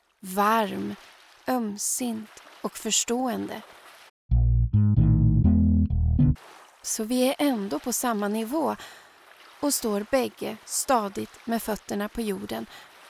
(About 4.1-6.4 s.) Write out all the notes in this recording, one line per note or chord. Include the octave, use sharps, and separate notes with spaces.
A#1
G#2
A#1 A2 D#3
E2 G#3 B3
D#1
D1 C2 D3 B3